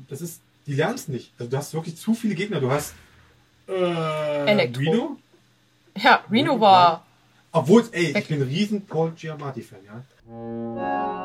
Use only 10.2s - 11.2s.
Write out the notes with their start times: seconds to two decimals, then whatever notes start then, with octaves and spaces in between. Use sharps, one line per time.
10.22 A#2
10.75 F#3 G#3 C#4 F#4 C#5